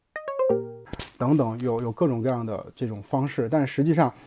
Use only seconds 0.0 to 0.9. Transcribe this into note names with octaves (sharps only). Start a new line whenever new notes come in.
D#5
C#5
C5
A#2 G4 A#4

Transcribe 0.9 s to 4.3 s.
等等，有有各种各样的这种方式，但实际上。